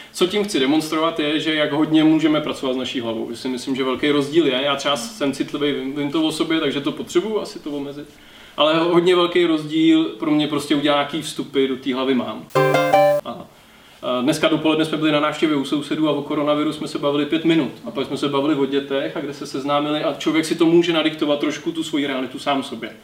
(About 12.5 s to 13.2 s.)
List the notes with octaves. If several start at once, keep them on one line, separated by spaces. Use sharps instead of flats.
D3 G4 C5
C5 F5
D3 D5 G5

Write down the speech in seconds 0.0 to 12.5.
co tím chci demonstrovat je, že jak hodně můžeme pracovat s naší hlavou. Že si myslím, že velký rozdíl je. Já třeba jsem citlivý, vím, to o sobě, takže to potřebuju asi to omezit. Ale hodně velký rozdíl pro mě prostě udělá nějaký vstupy do té hlavy mám.